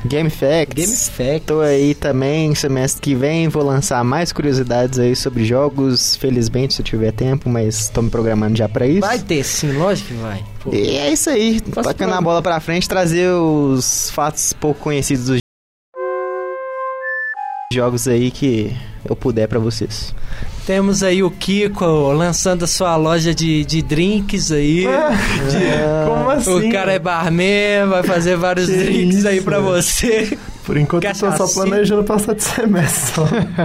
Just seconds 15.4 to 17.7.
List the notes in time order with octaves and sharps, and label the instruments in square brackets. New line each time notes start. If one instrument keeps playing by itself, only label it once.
[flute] F#4 [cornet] C5
[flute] C6
A6
[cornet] G5 [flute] G#5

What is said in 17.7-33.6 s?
jogos aí que eu puder pra vocês. Temos aí o Kiko lançando a sua loja de, de drinks aí. De- Como assim? O cara é barman, vai fazer vários Que drinks aí isso, pra velho. você. Por enquanto eu tô só planejando passar de semestre. Só.